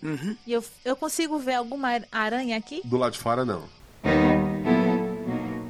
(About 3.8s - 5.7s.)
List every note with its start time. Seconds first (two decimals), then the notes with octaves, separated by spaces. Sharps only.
4.04 D#2 D#3 G3 B3 D#4
4.64 A#2 F#3 B3 E4 A4
5.25 B2 F#3 A#3 D#4